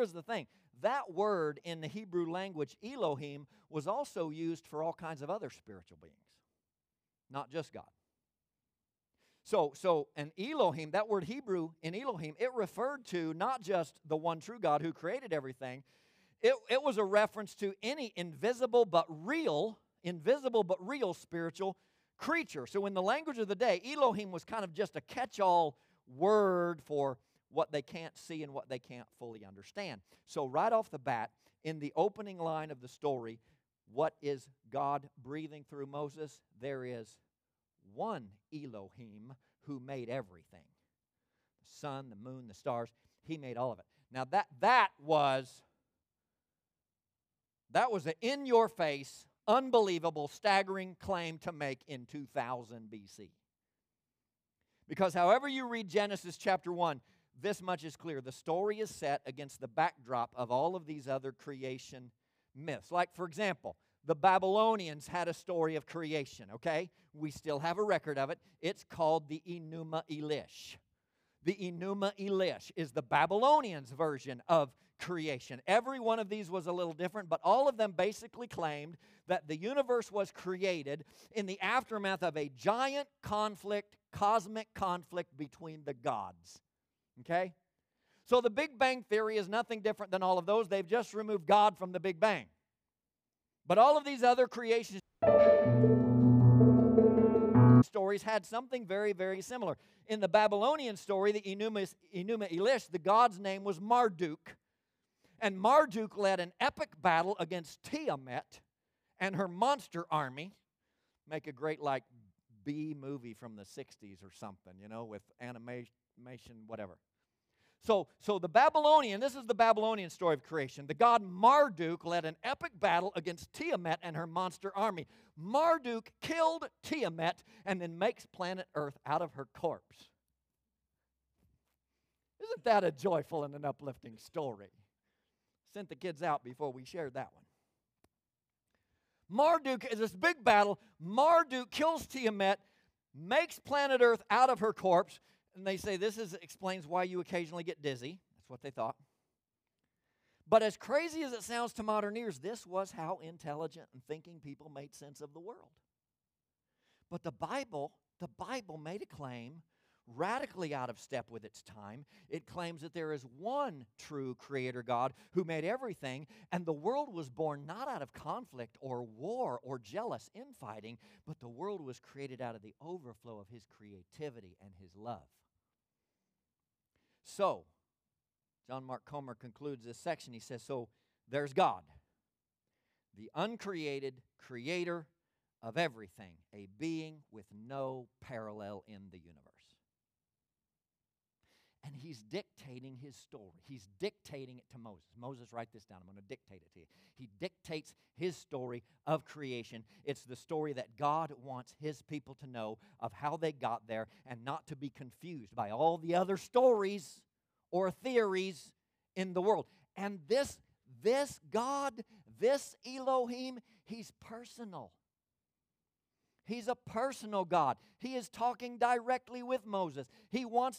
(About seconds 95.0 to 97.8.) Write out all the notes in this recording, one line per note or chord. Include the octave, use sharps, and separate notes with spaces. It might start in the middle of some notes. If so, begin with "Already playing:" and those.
E5
A3 D5
A3
B2
A3
B2
B2
B2
A3
A3
A3
A3
A3
B2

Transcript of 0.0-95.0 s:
is the thing. That word in the Hebrew language, Elohim, was also used for all kinds of other spiritual beings, not just God. So, so an Elohim, that word Hebrew in Elohim, it referred to not just the one true God who created everything, it, it was a reference to any invisible but real, invisible but real spiritual creature. So, in the language of the day, Elohim was kind of just a catch all word for what they can't see and what they can't fully understand. So, right off the bat, in the opening line of the story, what is God breathing through Moses? There is one Elohim who made everything the sun, the moon, the stars. He made all of it. Now, that, that was. That was an in your face, unbelievable, staggering claim to make in 2000 BC. Because however you read Genesis chapter 1, this much is clear. The story is set against the backdrop of all of these other creation myths. Like, for example, the Babylonians had a story of creation, okay? We still have a record of it. It's called the Enuma Elish. The Enuma Elish is the Babylonians' version of creation. Every one of these was a little different, but all of them basically claimed that the universe was created in the aftermath of a giant conflict, cosmic conflict between the gods. Okay? So the Big Bang Theory is nothing different than all of those. They've just removed God from the Big Bang. But all of these other creation